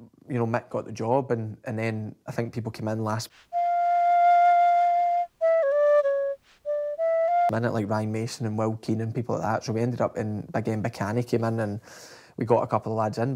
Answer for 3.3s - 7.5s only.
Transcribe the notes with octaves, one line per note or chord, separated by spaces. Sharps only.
F5
E5
C#5
D5
C#5
D5
E5
F5